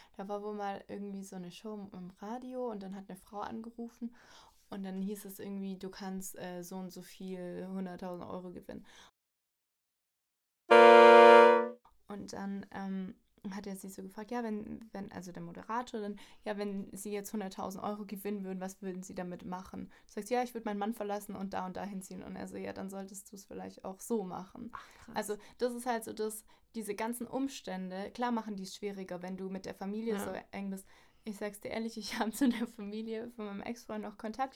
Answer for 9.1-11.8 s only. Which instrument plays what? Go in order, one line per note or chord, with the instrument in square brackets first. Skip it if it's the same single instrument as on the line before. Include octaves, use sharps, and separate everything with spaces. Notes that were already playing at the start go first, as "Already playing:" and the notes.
[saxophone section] A#3 F4 B4 D5